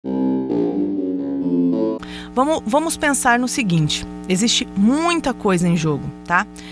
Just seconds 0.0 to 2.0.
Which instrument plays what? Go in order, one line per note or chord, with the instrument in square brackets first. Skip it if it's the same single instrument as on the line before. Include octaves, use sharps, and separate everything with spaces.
[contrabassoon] C2
A#1
G2
F#2
C#2
F2
A2